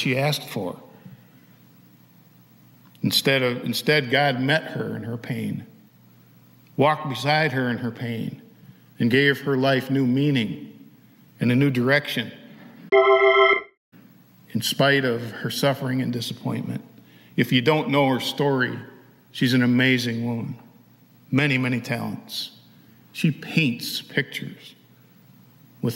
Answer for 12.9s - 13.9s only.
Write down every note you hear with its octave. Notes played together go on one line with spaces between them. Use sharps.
G4 E5 C6